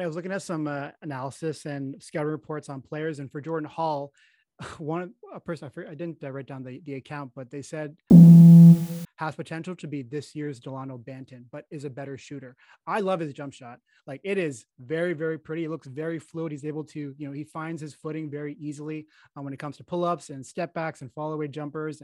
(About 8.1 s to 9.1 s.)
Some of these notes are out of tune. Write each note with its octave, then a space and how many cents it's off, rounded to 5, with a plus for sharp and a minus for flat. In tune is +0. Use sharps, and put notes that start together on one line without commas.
E3 +35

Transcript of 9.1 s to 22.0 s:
has potential to be this year's Delano Banton, but is a better shooter. I love his jump shot. Like it is very, very pretty. It looks very fluid. He's able to, you know, he finds his footing very easily um, when it comes to pull ups and step backs and fall away jumpers.